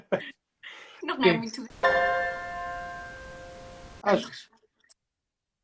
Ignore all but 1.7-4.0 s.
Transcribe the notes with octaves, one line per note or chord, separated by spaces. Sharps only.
C5 F5 C6 A6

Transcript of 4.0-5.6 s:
Acho